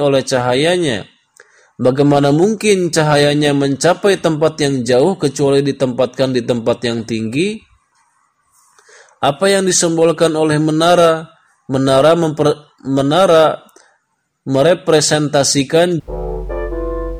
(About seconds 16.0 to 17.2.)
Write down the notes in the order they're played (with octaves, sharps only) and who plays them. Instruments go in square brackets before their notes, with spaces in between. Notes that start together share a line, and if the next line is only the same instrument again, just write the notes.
[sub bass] F#1 [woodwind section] D2 E3
[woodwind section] F2 D5
E3 F4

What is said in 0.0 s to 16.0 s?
oleh cahayanya. Bagaimana mungkin cahayanya mencapai tempat yang jauh kecuali ditempatkan di tempat yang tinggi? Apa yang disimbolkan oleh menara? Menara memper, menara merepresentasikan